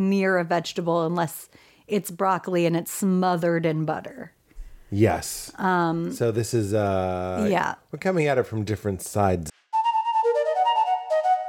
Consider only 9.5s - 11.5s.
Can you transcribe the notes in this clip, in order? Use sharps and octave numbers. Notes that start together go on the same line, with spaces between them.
A5
A#5
A5
A#5
A5
A#4
D5
D#5
F#5
A#5
A5
F#5
D#5
F#5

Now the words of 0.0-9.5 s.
near a vegetable unless it's broccoli and it's smothered in butter. Yes. Um, so this is uh Yeah. we're coming at it from different sides